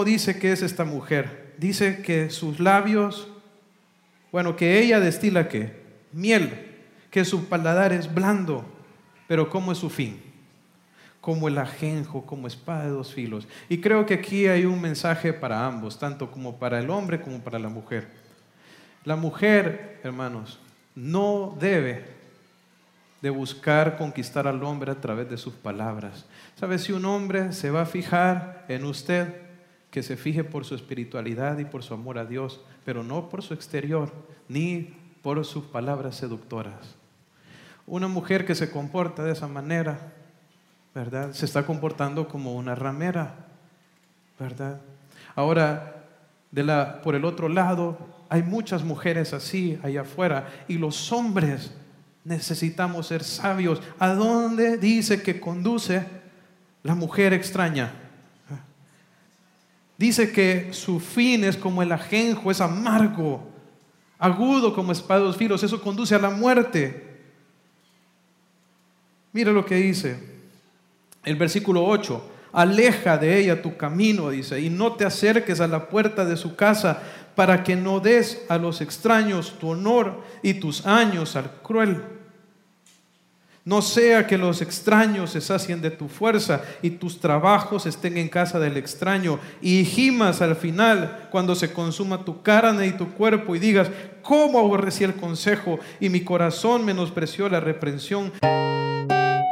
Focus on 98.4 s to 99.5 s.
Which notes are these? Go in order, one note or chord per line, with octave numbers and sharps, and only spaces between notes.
C#3 A#4 D#5 G5 A6
G4 F#5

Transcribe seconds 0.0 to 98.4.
dice que es esta mujer. Dice que sus labios, bueno, que ella destila qué? Miel, que su paladar es blando, pero ¿cómo es su fin? Como el ajenjo, como espada de dos filos. Y creo que aquí hay un mensaje para ambos, tanto como para el hombre como para la mujer. La mujer, hermanos, no debe de buscar conquistar al hombre a través de sus palabras. ¿Sabe? Si un hombre se va a fijar en usted, que se fije por su espiritualidad y por su amor a Dios, pero no por su exterior, ni por sus palabras seductoras. Una mujer que se comporta de esa manera, ¿verdad? Se está comportando como una ramera, ¿verdad? Ahora, por el otro lado, hay muchas mujeres así allá afuera y los hombres necesitamos ser sabios. ¿A dónde dice que conduce la mujer extraña? Dice que su fin es como el ajenjo, es amargo, agudo como espados filos, eso conduce a la muerte. Mira lo que dice el versículo 8, aleja de ella tu camino, dice, y no te acerques a la puerta de su casa para que no des a los extraños tu honor y tus años al cruel. No sea que los extraños se sacien de tu fuerza y tus trabajos estén en casa del extraño y gimas al final cuando se consuma tu carne y tu cuerpo y digas, ¿cómo aborrecí el consejo y mi corazón menospreció la reprensión?